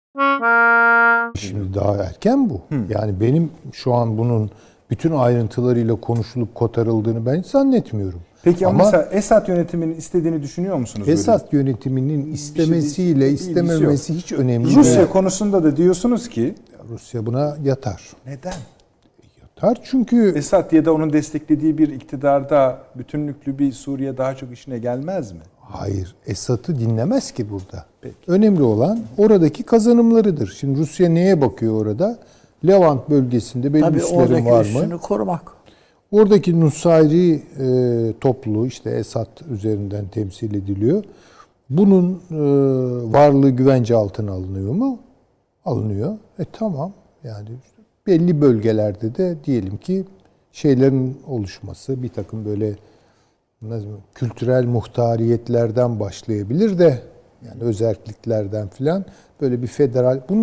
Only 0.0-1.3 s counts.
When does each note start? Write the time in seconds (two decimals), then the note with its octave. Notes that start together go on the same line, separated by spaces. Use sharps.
0.17 C#4
0.42 A#3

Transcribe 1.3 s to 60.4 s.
fikrim yok. şimdi daha erken bu. Yani benim şu an bunun bütün ayrıntılarıyla konuşulup kotarıldığını ben hiç zannetmiyorum. Peki ama, ama mesela Esad yönetiminin istediğini düşünüyor musunuz? böyle? Esad yönetiminin istemesiyle değil, ilgisi istememesi hiç önemli Rusya değil. konusunda da diyorsunuz ki Rusya buna yatar. neden? Yatar çünkü Esad ya da onun desteklediği bir iktidarda bütünlüklü bir Suriye daha çok işine gelmez mi? hayır Esad'ı dinlemez ki burada. Önemli olan oradaki kazanımlarıdır. Şimdi Rusya neye bakıyor orada? Levant bölgesinde benim Tabii üslerim var mı? üstünü korumak. Oradaki Nusayri e, topluluğu işte Esad üzerinden temsil ediliyor. Bunun e, varlığı güvence altına alınıyor mu? Alınıyor. E tamam. Yani işte belli bölgelerde de diyelim ki şeylerin oluşması bir takım böyle kültürel muhtariyetlerden başlayabilir de yani özerkliklerden filan böyle bir federal bunun